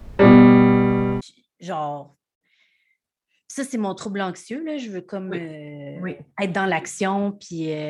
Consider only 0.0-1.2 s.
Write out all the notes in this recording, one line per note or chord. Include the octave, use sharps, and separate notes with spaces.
B2 G3